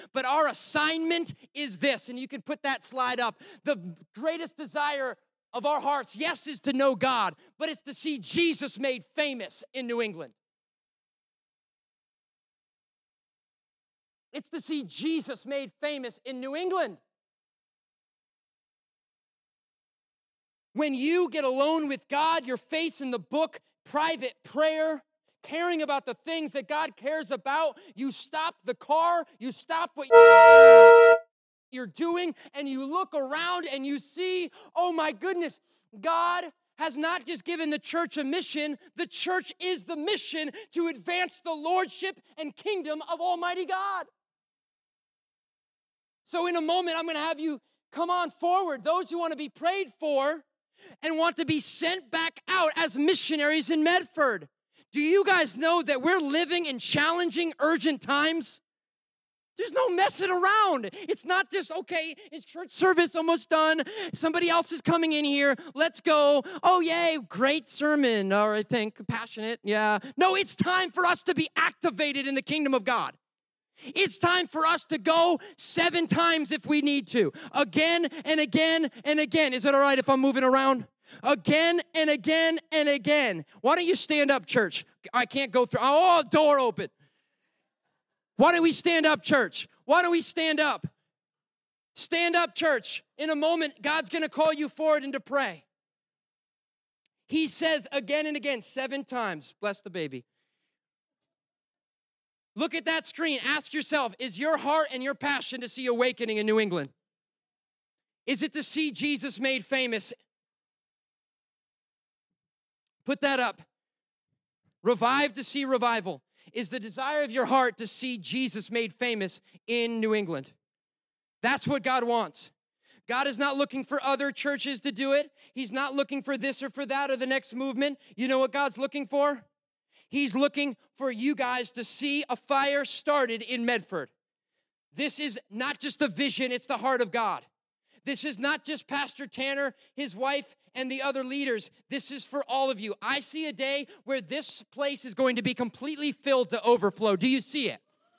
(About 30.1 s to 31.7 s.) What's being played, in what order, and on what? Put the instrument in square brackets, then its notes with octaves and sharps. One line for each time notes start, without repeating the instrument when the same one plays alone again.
[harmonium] A#4 E5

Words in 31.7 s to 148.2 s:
you're doing, and you look around and you see, oh my goodness, God has not just given the church a mission, the church is the mission to advance the lordship and kingdom of Almighty God. So, in a moment, I'm going to have you come on forward, those who want to be prayed for and want to be sent back out as missionaries in Medford. Do you guys know that we're living in challenging, urgent times? There's no messing around. It's not just, okay, is church service almost done? Somebody else is coming in here. Let's go. Oh, yay, great sermon, or I think passionate. Yeah. No, it's time for us to be activated in the kingdom of God. It's time for us to go seven times if we need to, again and again and again. Is it all right if I'm moving around? Again and again and again. Why don't you stand up, church? I can't go through. Oh, door open. Why don't we stand up, church? Why don't we stand up? Stand up, church. In a moment, God's gonna call you forward and to pray. He says again and again, seven times, bless the baby. Look at that screen. Ask yourself is your heart and your passion to see awakening in New England? Is it to see Jesus made famous? Put that up. Revive to see revival. Is the desire of your heart to see Jesus made famous in New England? That's what God wants. God is not looking for other churches to do it. He's not looking for this or for that or the next movement. You know what God's looking for? He's looking for you guys to see a fire started in Medford. This is not just a vision, it's the heart of God. This is not just Pastor Tanner, his wife, and the other leaders. This is for all of you. I see a day where this place is going to be completely filled to overflow. Do you see it?